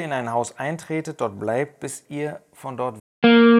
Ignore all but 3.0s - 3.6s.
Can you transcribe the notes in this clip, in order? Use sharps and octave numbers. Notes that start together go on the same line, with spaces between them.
A#3